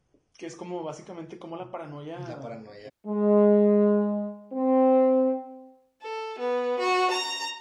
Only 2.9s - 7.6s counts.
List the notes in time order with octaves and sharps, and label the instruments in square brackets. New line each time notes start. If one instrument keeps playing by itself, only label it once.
[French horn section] G#3
C4
[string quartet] A4
B3
F#4
A#5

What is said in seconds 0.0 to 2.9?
Que es como básicamente como la paranoia. La paranoia.